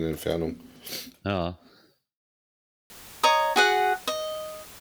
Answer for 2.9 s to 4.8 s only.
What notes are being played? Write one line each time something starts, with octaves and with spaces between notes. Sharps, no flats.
C#5 D#5 A#5 D#6
F#4 G#4 F#5
D#5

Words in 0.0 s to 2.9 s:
Entfernungen. Ja.